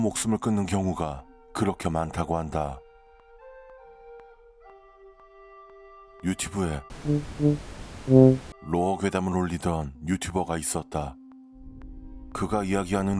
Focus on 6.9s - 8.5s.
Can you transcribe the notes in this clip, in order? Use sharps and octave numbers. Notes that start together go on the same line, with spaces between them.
D3
D3
C3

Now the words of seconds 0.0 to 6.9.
목숨을 끊는 경우가 그렇게 많다고 한다. 유튜브에